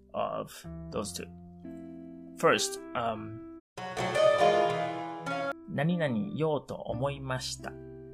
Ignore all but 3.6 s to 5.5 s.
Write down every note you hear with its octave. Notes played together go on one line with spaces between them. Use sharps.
F#3
A2 E3 F#3
D5 D#5
E3 G#3 F4 A#4
E3
C#4 F5